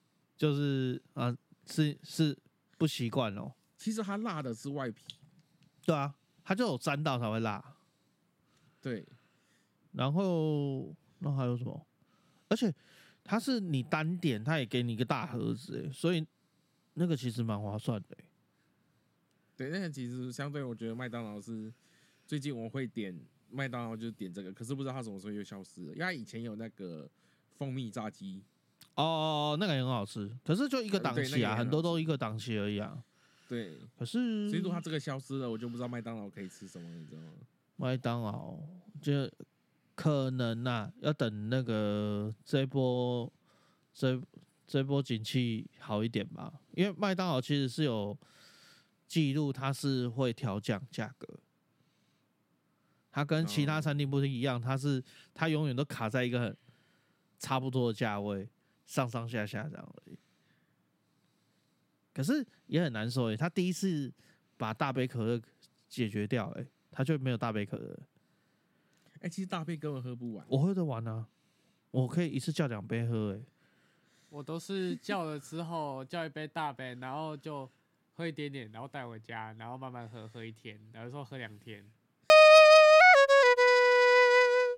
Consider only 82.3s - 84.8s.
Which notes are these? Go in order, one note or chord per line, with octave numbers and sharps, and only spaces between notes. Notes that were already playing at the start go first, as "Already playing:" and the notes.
Already playing: D#5
F#5
C#5
C#5
B4
B4